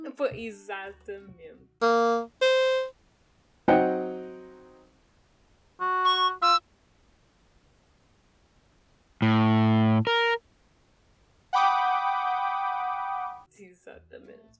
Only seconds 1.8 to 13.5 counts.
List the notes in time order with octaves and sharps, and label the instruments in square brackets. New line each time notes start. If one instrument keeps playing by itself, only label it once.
[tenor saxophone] A#3
C5
[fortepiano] F#3 C4 D#4 D#5 F#5 G5
[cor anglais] F#4
[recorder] C#6
[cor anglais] F4 [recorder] E6
[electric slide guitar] A2
A#4
[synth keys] F#5 G5 B5 D6 D#6 G6